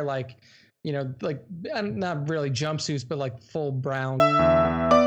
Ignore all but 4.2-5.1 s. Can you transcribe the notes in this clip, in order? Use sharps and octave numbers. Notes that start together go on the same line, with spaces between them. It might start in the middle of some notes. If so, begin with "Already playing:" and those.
Already playing: D3 E5 E6
E2
B3
B3 D5 D6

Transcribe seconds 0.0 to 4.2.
like, you know, like not really jumpsuits, but like full brown